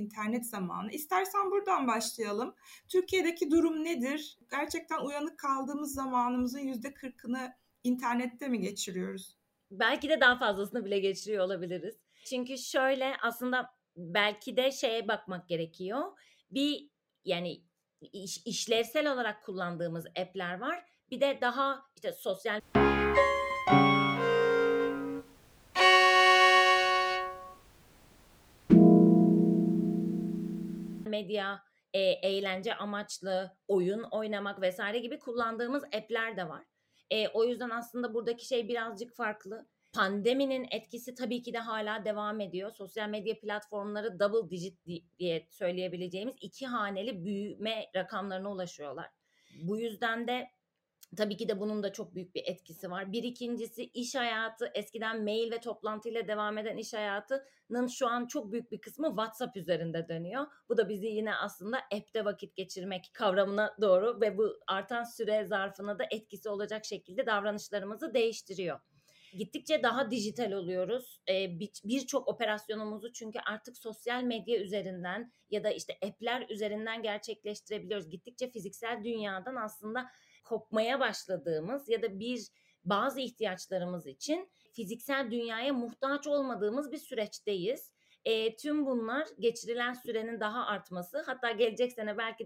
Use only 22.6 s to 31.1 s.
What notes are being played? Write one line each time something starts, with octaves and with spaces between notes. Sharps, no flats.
C#2 F4 G#4
C#5 C6 A#6 C7
C#3 G3 F#5 C#6
A#4 C5
F#4 C#5
F3 F#3 G#3 A#3 E4 F4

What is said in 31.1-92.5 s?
medya, e, eğlence amaçlı oyun oynamak vesaire gibi kullandığımız app'ler de var. E, o yüzden aslında buradaki şey birazcık farklı. Pandeminin etkisi tabii ki de hala devam ediyor. Sosyal medya platformları double digit diye söyleyebileceğimiz iki haneli büyüme rakamlarına ulaşıyorlar. Bu yüzden de Tabii ki de bunun da çok büyük bir etkisi var. Bir ikincisi iş hayatı eskiden mail ve toplantıyla devam eden iş hayatının şu an çok büyük bir kısmı WhatsApp üzerinde dönüyor. Bu da bizi yine aslında app'te vakit geçirmek kavramına doğru ve bu artan süre zarfına da etkisi olacak şekilde davranışlarımızı değiştiriyor gittikçe daha dijital oluyoruz. Ee, Birçok operasyonumuzu çünkü artık sosyal medya üzerinden ya da işte app'ler üzerinden gerçekleştirebiliyoruz. Gittikçe fiziksel dünyadan aslında kopmaya başladığımız ya da bir bazı ihtiyaçlarımız için fiziksel dünyaya muhtaç olmadığımız bir süreçteyiz. E, tüm bunlar geçirilen sürenin daha artması hatta gelecek sene belki